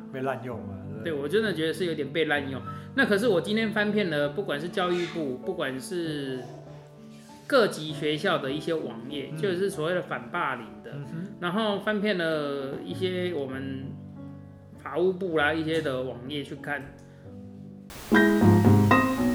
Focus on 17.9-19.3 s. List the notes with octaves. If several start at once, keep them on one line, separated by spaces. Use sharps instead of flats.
G#3 E4 G6 A#6
G#2 F3
G#2 C3
C4 C6 D#6 A#6 E7
B1